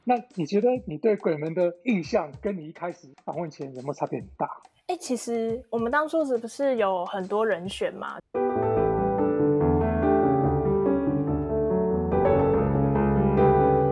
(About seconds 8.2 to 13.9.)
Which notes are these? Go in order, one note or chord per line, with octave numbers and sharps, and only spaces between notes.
B3 G4 B4
G4
A2
A4
A1 G4 B4
G3
D4 A4
D3
E2
A3
D4 G4
C#3
D2
G3
C#4
D3
D2 A4
A3
F#3
E2
F#1 G4 B4
A4 C#5
C#3
A4
C#2 A4
C#3
C#2
G3
D2 G4 B4
C#3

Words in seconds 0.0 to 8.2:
那你觉得你对鬼门的印象跟你一开始访问前有没有差别很大？哎，其实我们当初是不是有很多人选嘛？